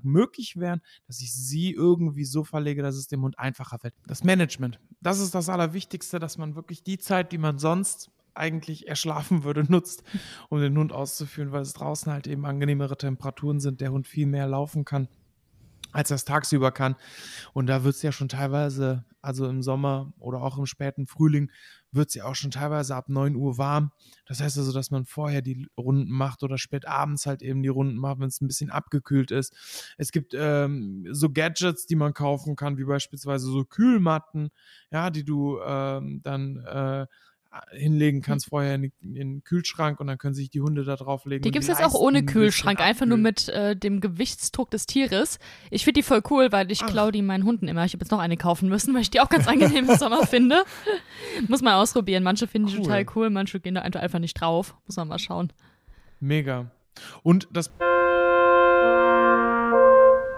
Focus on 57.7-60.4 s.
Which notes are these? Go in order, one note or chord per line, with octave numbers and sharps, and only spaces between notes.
F4 C5
A#3
C5